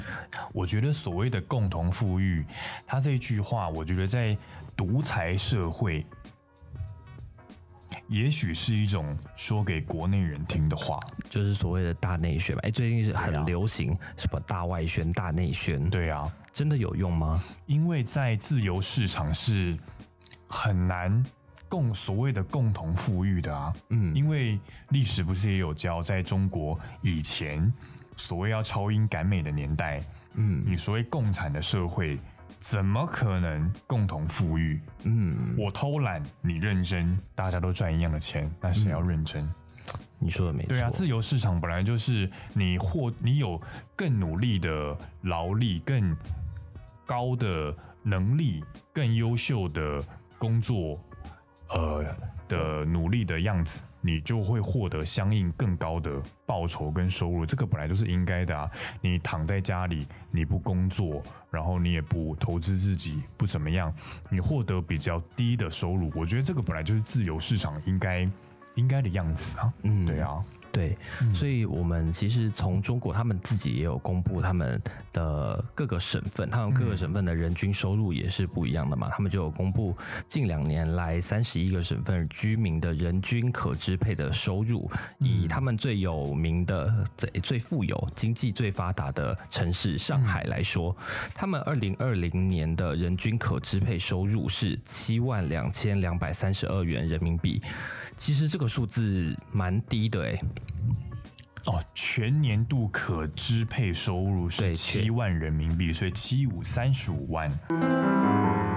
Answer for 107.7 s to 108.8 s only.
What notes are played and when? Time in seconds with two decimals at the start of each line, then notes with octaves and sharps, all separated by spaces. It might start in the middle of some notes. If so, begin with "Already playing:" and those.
Already playing: E3 E4
107.81 C4
108.02 G3
108.23 G#2
108.44 F2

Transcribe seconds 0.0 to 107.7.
我觉得所谓的共同富裕，他这句话，我觉得在独裁社会，也许是一种说给国内人听的话。就是所谓的大内宣吧。哎，最近是很流行什么大外宣、大内宣，对啊，真的有用吗？因为在自由市场是很难共所谓的共同富裕的啊。嗯因为历史不是也有教，在中国以前所谓要超英赶美的年代，嗯你所谓共产的社会。怎么可能共同富裕？嗯，我偷懒，你认真，大家都赚一样的钱，那谁要认真？你说的没错。对啊，自由市场本来就是你获你有更努力的劳力、更高的能力、更优秀的工作，呃的努力的样子，你就会获得相应更高的报酬跟收入。这个本来就是应该的啊！你躺在家里，你不工作，然后你也不投资自己，不怎么样，你获得比较低的收入，我觉得这个本来就是自由市场应该应该的样子啊。嗯对啊，对，所以我们其实从中国他们自己也有公布他们的各个省份，他们各个省份的人均收入也是不一样的嘛。他们就有公布近两年来三十一个省份居民的人均可支配的收入，以他们最有名的、最最富有、经济最发达的城市上海来说，他们二零二零年的人均可支配收入是七万两千两百三十二元人民币。其实这个数字蛮低的诶、哦，全年度可支配收入是对七万人民币，所以七五三十五万